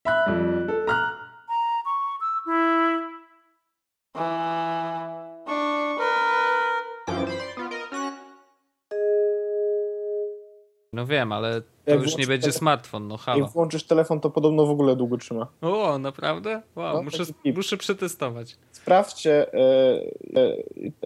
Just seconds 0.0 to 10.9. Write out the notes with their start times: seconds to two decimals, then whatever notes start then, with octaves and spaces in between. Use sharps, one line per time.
0.05 E5 B5 F#6
0.26 F2 G3
0.68 A4
0.87 A#5 F6 F#6
1.49 A#5
1.85 C#6
2.21 E6
2.46 E4
4.16 E3
5.48 D4 C#6
5.99 A#4 B4
7.07 F#2 E3 F3 G5 D6
7.27 C5 B5
7.39 D5 C6
7.57 B3 F4
7.71 A#4 D#5
7.92 C#4 F#4 F#6 A#6
8.91 G#4 D#5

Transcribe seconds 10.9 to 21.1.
No wiem, ale to Jak już nie będzie telefon- smartfon, no Jak halo. włączysz telefon, to podobno w ogóle długo trzyma. O, naprawdę? Wow, No, muszę, muszę przetestować. Sprawdźcie, e, e, e,